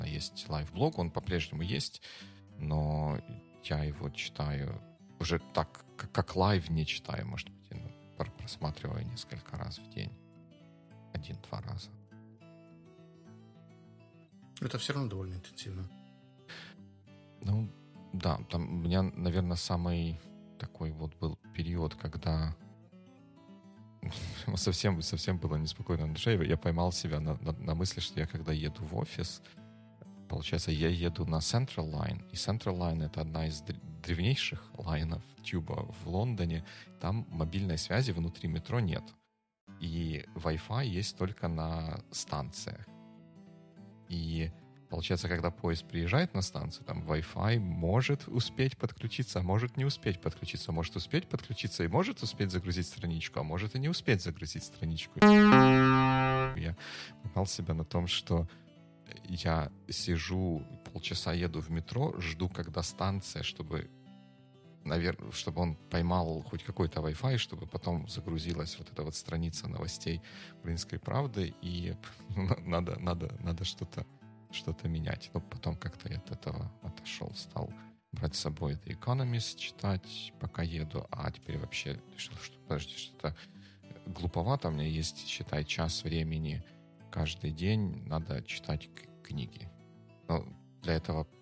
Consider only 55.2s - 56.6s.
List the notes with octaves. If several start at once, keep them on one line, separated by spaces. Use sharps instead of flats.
G#3
C3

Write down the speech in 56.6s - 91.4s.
Я поймал себя на том, что я сижу, полчаса еду в метро, жду, когда станция, чтобы наверное, чтобы он поймал хоть какой-то Wi-Fi, чтобы потом загрузилась вот эта вот страница новостей украинской правды, и надо, надо, надо что-то что-то менять. Но потом как-то я от этого отошел, стал брать с собой The Economist, читать, пока еду, а теперь вообще решил, что, подожди, что-то глуповато, у меня есть, считай, час времени каждый день, надо читать книги. Но для этого